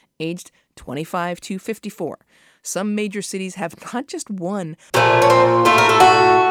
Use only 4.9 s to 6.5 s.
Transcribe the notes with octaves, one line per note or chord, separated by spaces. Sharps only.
A#2 F3 A3 C#4
C#4
C4
A2 A3 F4
A#4
A4
F#4